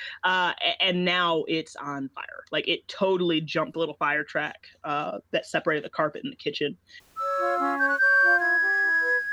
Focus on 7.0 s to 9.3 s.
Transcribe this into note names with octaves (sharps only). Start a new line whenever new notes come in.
C#5 E6
F4
C#4
C#5 G6
F#6
C#5 G6
F4
E4 G#6
G4
E4
B4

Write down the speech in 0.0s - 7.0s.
Uh, and now it's on fire. Like it totally jumped a little fire track uh, that separated the carpet in the kitchen,